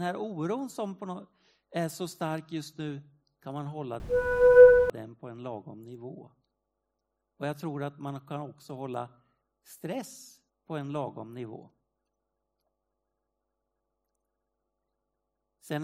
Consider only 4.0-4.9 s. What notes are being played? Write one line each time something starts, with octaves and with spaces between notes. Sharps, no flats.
B4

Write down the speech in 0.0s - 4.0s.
här oron som är så stark just nu, kan man hålla